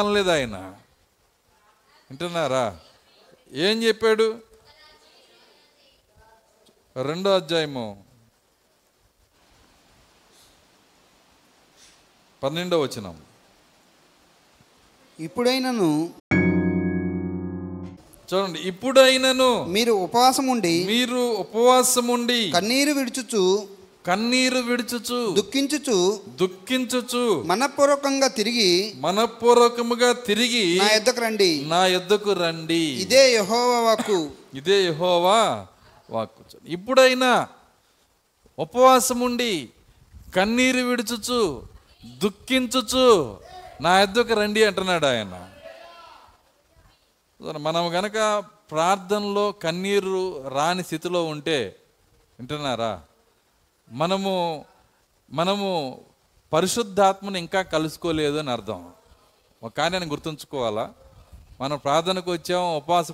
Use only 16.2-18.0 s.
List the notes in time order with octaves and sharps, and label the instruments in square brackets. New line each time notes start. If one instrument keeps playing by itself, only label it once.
[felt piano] F#2 F3 D#4 G#6 C#7